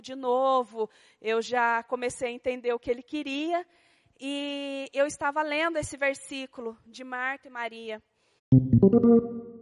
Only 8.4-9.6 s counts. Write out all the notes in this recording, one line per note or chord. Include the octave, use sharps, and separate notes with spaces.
C3
A#2
G3
A#3
A#3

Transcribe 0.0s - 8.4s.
de novo, eu já comecei a entender o que ele queria, e eu estava lendo esse versículo de Marta e Maria.